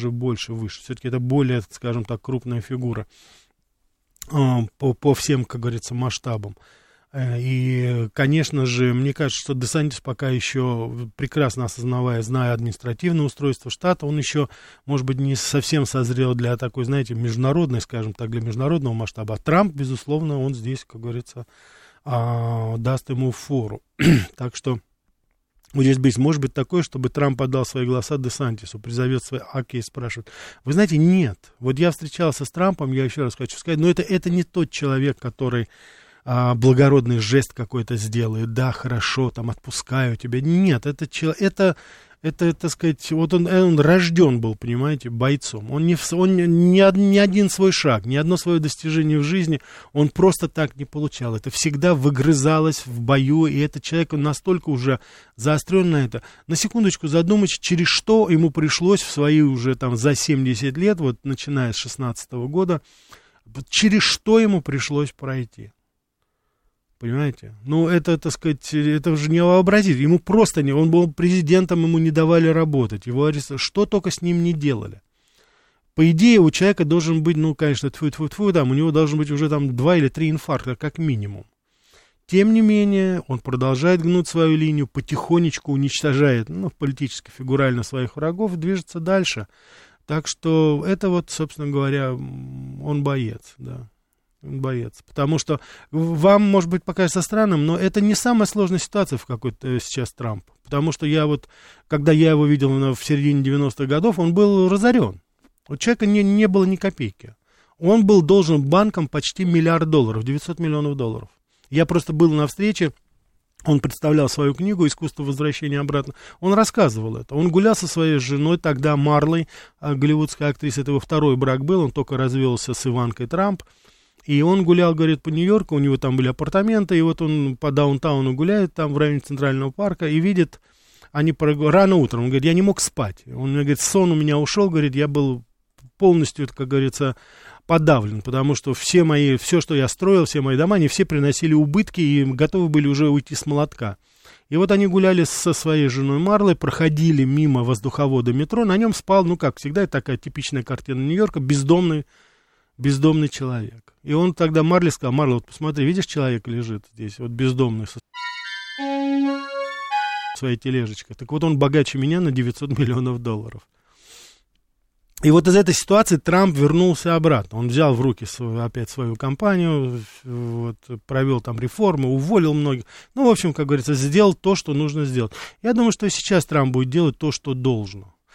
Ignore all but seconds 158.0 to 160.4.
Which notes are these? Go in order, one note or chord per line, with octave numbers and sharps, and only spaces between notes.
B5 F6 A#6 C#7
G6 A6 C7
C#4
C#5 F6
C#6 A6
G#5 F#6 G6 B6 D#7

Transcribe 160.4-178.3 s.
своей тележечкой. Так вот он богаче меня на 900 миллионов долларов. И вот из этой ситуации Трамп вернулся обратно. Он взял в руки свою, опять свою компанию, вот, провел там реформы, уволил многих. Ну, в общем, как говорится, сделал то, что нужно сделать. Я думаю, что сейчас Трамп будет делать то, что должно.